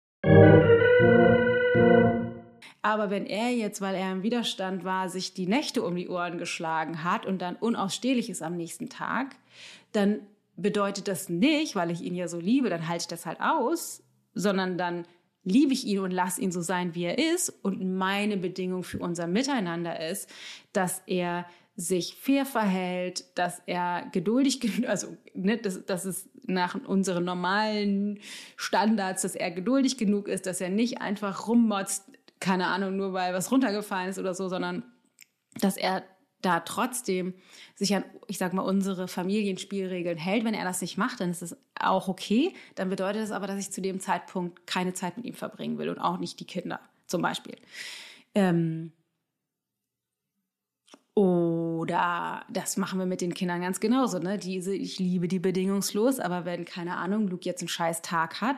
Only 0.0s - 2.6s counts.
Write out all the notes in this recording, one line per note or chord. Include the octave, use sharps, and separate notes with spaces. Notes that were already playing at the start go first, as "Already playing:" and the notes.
G#2 D#3 G3 C#5
B4
A#4
B4
A#2 F3 A#3
A#2 F3 A#3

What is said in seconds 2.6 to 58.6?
Aber wenn er jetzt, weil er im Widerstand war, sich die Nächte um die Ohren geschlagen hat und dann unausstehlich ist am nächsten Tag, dann bedeutet das nicht, weil ich ihn ja so liebe, dann halte ich das halt aus, sondern dann liebe ich ihn und lasse ihn so sein, wie er ist. Und meine Bedingung für unser Miteinander ist, dass er sich fair verhält, dass er geduldig, also ne, dass, dass es nach unseren normalen Standards, dass er geduldig genug ist, dass er nicht einfach rummotzt, keine Ahnung, nur weil was runtergefallen ist oder so, sondern dass er da trotzdem sich an, ich sag mal, unsere Familienspielregeln hält. Wenn er das nicht macht, dann ist es auch okay. Dann bedeutet es aber, dass ich zu dem Zeitpunkt keine Zeit mit ihm verbringen will und auch nicht die Kinder zum Beispiel. Ähm, oder das machen wir mit den Kindern ganz genauso, ne? Diese, ich liebe die bedingungslos, aber wenn, keine Ahnung, Luke jetzt einen scheiß Tag hat